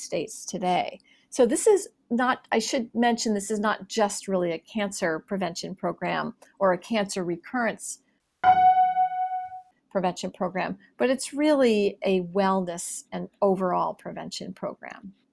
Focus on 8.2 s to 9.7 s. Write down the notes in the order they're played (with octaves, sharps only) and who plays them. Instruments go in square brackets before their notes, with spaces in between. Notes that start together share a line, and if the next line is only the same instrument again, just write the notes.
[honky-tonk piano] F#5